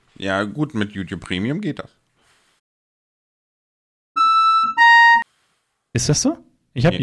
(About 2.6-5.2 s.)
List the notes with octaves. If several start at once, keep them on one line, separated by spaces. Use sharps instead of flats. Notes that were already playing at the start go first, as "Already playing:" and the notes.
E6
A#5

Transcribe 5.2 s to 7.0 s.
Ist das so? Ich habe Nee.